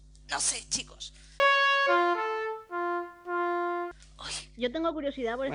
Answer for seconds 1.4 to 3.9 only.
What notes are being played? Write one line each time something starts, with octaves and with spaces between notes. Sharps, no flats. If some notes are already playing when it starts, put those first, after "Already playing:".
Already playing: C#5
F4
A4
F4
F4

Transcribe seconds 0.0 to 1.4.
no sé, chicos.